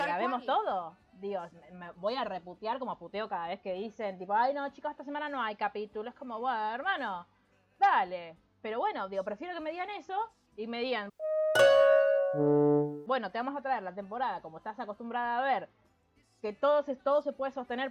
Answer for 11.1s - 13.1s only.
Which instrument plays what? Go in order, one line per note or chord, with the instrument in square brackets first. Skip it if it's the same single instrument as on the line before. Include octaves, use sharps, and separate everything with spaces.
[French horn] D#5
[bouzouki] C#5 F#5
[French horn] D3